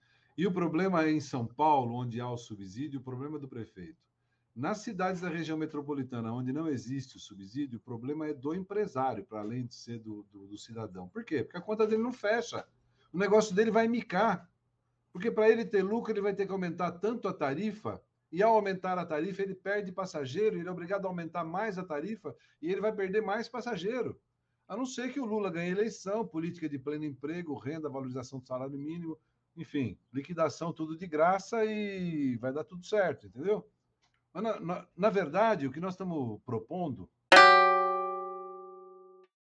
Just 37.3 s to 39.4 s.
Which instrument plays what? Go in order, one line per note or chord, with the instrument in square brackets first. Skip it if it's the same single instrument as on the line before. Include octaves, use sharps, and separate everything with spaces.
[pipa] F#3 G4